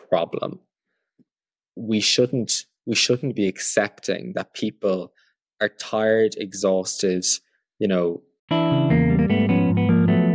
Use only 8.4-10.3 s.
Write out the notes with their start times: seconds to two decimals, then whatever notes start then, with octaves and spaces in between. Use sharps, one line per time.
8.51 E3 D4 E4
8.71 C#3
8.90 E2 A#3
9.10 G3
9.19 A#3
9.29 G#2 A3 B3
9.49 F3 B3 C#4
9.69 G#2
9.77 B3
9.89 F3 A#3
10.08 F#3 A3 B3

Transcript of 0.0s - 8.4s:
problem. We shouldn't we shouldn't be accepting that people are tired, exhausted, you know,